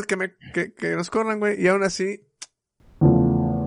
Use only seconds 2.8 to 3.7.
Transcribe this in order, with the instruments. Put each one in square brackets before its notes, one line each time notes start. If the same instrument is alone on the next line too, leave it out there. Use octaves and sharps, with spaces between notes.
[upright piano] E2 C#3 F3 A3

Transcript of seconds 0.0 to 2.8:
Que, me, que, que nos corran, güey, y aún así